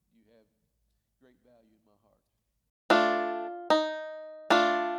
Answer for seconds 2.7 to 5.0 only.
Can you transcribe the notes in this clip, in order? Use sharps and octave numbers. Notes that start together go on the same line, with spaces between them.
A3 D4 F4
D#4
A3 D4 F4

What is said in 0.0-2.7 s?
you have great value in my heart